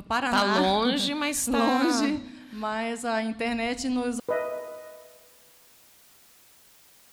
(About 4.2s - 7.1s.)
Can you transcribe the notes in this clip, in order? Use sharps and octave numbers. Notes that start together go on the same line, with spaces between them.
B4 D#5 E5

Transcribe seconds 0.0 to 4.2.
Paraná. Está longe, mas está longe mas a internet nos